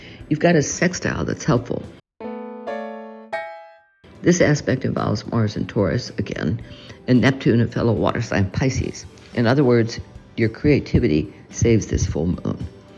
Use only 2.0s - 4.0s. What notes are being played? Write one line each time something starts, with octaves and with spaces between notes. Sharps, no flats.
A3 B3
A3 C#5 D5 F5
E5 G#5 G6 A#6 C#7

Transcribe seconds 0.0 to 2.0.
you've got a sextile that's helpful.